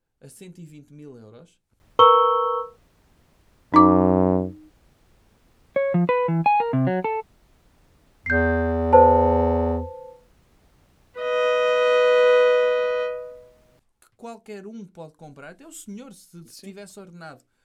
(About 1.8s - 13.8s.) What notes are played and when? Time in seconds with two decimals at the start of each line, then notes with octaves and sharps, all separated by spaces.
1.99 A#4 B4 A#5 C#6 E6 G7
3.74 F#2 D#4 A#5 D6
5.76 C#5
5.94 F3
6.09 B4
6.28 E3
6.46 G#5
6.60 A#4
6.73 C3
6.87 F#3
7.04 A4
8.26 E2 G6 C7
8.93 B4 C5 A5
11.20 B4 D#5